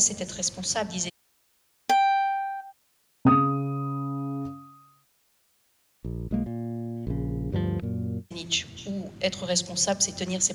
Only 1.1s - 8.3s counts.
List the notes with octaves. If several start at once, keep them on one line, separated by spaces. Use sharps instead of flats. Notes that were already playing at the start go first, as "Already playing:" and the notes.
G5
C#3 D#6
A#1
B1 G#3 A#3
A#2
A#1 C#3
D2 G2 D3 F3
F#2 A#2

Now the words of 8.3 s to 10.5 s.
Nietzsche. Ou être responsable, c'est tenir ses